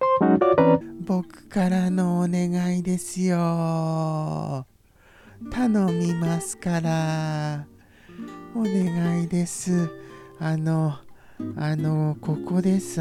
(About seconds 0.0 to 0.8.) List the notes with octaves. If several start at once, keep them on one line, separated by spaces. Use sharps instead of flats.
C5 C6
F#3 G#3 C#4 D#4 F#4
F4 F#4 C#5 D5 D6
E3 C4 C#4 B4 D5 A#5